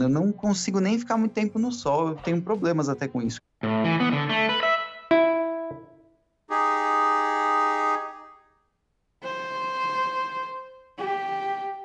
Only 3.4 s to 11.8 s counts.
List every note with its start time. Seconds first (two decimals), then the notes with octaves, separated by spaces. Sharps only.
3.63 A2
3.84 E3
4.00 B3
4.12 D3
4.29 A3
4.49 B4
4.63 E5
5.11 E4
6.50 D#4 G4 G#4
9.23 C5
10.98 G4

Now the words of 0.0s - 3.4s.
Eu não consigo nem ficar muito tempo no sol. Eu tenho problemas até com isso.